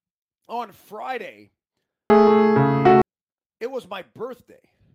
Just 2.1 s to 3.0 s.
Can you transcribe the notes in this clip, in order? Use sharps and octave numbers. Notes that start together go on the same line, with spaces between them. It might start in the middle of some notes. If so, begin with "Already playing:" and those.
Already playing: A3 G#4
A3
C#3
A3 F#4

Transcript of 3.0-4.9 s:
it was my birthday,